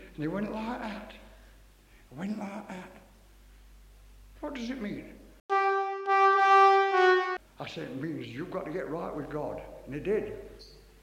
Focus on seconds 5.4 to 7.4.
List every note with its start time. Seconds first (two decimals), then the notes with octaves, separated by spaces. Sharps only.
5.50 G4
6.07 G4
6.35 G4
6.92 F#4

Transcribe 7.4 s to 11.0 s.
I said, it means you've got to get right with God. And he did.